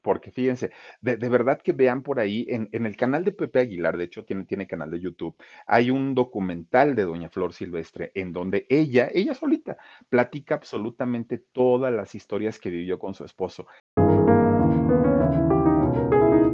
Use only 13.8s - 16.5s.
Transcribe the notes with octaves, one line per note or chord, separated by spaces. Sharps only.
G#1 G2 E3 G#4
A#4
G#4
A#3
D#2 C#3 E3
B3
C#4
D#2 C#3 E3 E4
E4
G4
D#4
C#2 B2 C#4
A#4
G#4
E4
D#4